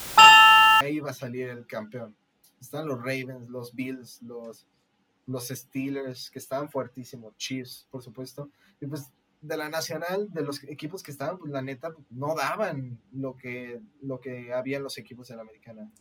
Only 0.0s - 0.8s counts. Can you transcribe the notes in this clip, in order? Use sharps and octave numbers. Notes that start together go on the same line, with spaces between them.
A5 E6 A6 F7 G7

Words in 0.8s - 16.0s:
ahí iba a salir el campeón. Están los Ravens, los Bills, los, los Steelers, que estaban fuertísimos, Chiefs, por supuesto. Y pues de la nacional, de los equipos que estaban, pues la neta, no daban lo que, lo que había en los equipos de la americana.